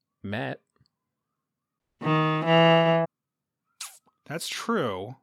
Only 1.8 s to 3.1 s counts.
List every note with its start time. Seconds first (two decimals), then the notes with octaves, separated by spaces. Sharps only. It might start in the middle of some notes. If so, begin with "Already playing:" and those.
2.02 D#3
2.45 E3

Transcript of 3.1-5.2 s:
That's true.